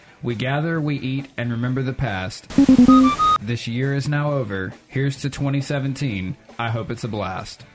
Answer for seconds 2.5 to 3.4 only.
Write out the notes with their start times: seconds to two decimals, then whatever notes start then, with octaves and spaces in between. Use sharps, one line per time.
2.58 C#4
2.69 C4
2.78 B3
2.88 C4 D#6
3.03 D6
3.18 D#6